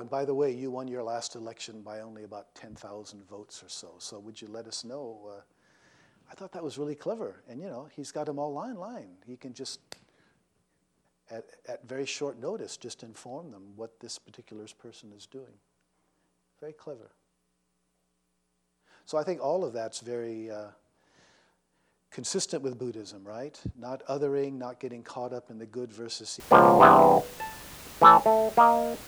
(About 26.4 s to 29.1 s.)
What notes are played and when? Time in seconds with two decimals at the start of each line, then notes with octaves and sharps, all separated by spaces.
26.51 C#2 B2 F3 A#3 D5
26.79 E2 G2 C3 B3 E4
27.40 A5
28.02 E3 A3 A4 C#5
28.26 A3
28.57 A#3 D#5